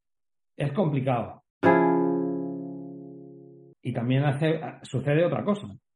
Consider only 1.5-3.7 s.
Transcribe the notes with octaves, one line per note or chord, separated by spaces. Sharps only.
C#3 F3 E4 G#4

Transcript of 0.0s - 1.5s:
es complicado.